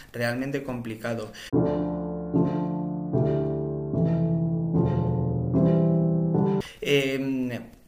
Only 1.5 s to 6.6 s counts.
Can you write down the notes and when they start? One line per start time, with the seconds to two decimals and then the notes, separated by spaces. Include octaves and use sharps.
1.53 D2 D3 F3 A3 D4
2.34 D3 F3 A3
3.13 D2 D3 A3 E4 G4
3.93 F1 F2 E3 A3
4.74 E1 D2 D3 F3
5.54 E3 G3 C4
6.34 D3 G3 D4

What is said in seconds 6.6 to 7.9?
Em,